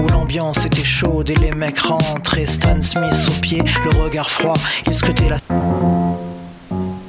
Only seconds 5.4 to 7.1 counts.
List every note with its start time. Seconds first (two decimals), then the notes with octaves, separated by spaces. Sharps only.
5.50 F2 F3
5.60 F2 F3
5.70 F#2 F#3
5.81 F2 F3
6.71 F#2 F#3